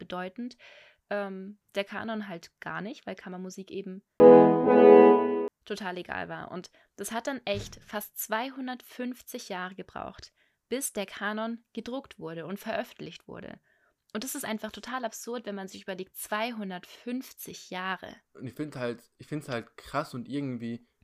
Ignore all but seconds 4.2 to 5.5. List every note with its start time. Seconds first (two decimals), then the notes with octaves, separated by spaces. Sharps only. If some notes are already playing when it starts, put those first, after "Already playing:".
Already playing: E3 G#3 B3
4.62 A2 G#3 B3 E4 G#4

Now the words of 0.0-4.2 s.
bedeutend. Ähm, der Kanon halt gar nicht, weil Kammermusik eben